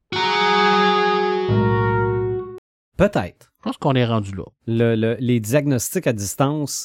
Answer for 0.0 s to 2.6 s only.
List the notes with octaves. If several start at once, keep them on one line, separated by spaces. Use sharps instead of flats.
F#4 G#4 A#5
B1 A2 G#3 A#4